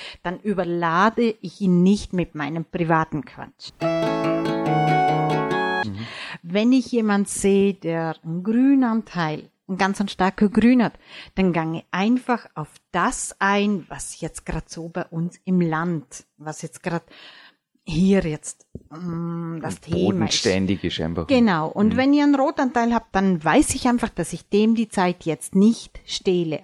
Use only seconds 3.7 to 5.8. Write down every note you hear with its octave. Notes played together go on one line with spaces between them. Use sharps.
E3 E5
A3 C#4
E3
A3 C#4
D#3 F#5
A3 C#4 F#4
D#3
A3 C#4 F#4
F#3 G#5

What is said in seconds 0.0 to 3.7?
dann überlade ich ihn nicht mit meinem privaten Quatsch.